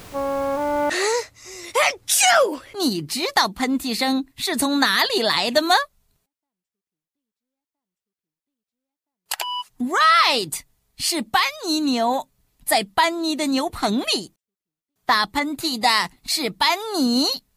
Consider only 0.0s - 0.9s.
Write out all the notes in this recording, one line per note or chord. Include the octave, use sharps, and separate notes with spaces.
C#4
D4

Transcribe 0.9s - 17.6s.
啾！你知道喷嚏声是从哪里来的吗？Right，是班尼牛，在班尼的牛棚里，打喷嚏的是班尼。